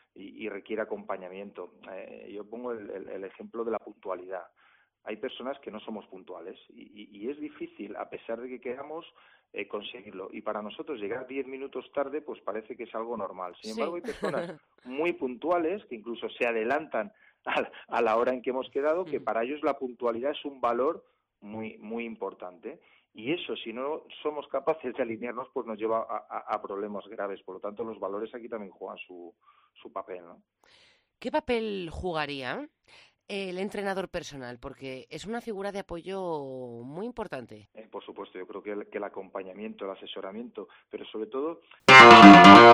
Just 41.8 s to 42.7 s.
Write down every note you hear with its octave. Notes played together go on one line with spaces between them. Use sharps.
C3
A#2
A2
G2
F2
G2
A#2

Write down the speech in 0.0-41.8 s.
y, requiere acompañamiento. Eh, yo pongo el, ejemplo de la puntualidad. Hay personas que no somos puntuales y, es difícil, a pesar de que queramos, eh, conseguirlo. Y para nosotros llegar diez minutos tarde, pues parece que es algo normal. Sin embargo, hay personas muy puntuales que incluso se adelantan a, la hora en que hemos quedado, que mm. para ellos la puntualidad es un valor muy, muy importante. Y eso, si no somos capaces de alinearnos, pues nos lleva a, problemas graves. Por lo tanto, los valores aquí también juegan su, su papel, ¿no? ¿Qué papel jugaría el entrenador personal? Porque es una figura de apoyo muy importante. Eh, por supuesto, yo creo que el, que el, acompañamiento, el asesoramiento, pero sobre todo